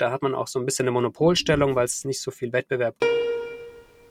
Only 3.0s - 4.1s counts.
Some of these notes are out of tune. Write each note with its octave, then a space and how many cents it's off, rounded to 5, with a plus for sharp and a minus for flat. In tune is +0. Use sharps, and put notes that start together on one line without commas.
A#4 +20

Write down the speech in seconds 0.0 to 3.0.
Da hat man auch so ein bisschen eine Monopolstellung, weil es nicht so viel Wettbewerb